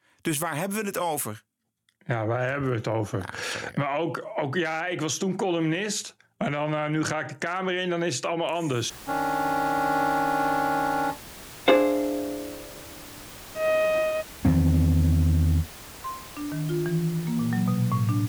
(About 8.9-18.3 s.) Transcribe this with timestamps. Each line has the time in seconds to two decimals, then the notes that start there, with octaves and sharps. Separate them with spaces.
9.07 D#3 C#4 D4
11.68 D4 E4 G#4 C5 F5
13.58 D#5
14.45 E2 D#3 C4
16.04 C6
16.37 D4
16.52 D#3
16.69 F4
16.86 E3
17.27 A#3
17.39 A#2
17.53 F#3
17.68 B2
17.92 A2
18.09 D4